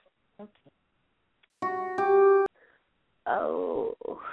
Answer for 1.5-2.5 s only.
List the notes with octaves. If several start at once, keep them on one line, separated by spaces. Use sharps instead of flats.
F#4
G4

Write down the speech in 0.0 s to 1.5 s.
Okay.